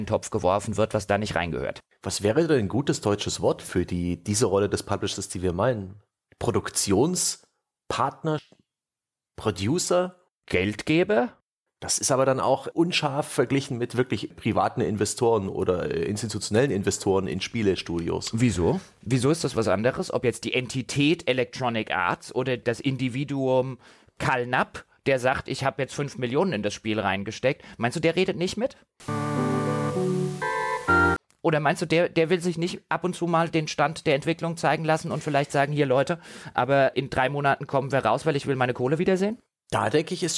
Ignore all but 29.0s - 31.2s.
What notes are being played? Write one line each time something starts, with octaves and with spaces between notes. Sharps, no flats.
A2 D3
B3 G4
B4
D3 F#3 F#4
A4 B4 C5 G6
F2 D4 F4 G4 A#4 F6